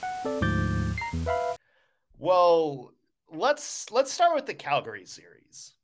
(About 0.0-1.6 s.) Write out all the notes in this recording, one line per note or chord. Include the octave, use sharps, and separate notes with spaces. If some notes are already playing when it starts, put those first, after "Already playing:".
F#5
C4 A4 D5
D2 G#2 F3 D6 G6 A6
A#5 C7
E2
B4 E5 F5 B5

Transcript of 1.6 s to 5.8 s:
Well, let's let's start with the Calgary series.